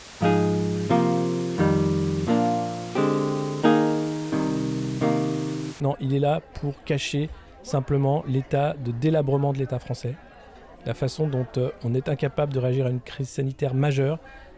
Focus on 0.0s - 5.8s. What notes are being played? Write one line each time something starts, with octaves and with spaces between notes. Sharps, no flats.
G#2 F3 G#3 D#4 G#4
C3 F3 A#3
F2 D#3 G3
A#2 F3 A#3 D4
D3 G#3 C4 G4
D#3 A#3 D#4 G#4
C2 C3 D#3
C3 D#3 A#3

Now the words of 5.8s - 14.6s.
Non, il est là pour cacher simplement l'état de délabrement de l'État français, la façon dont on est incapable de réagir à une crise sanitaire majeure,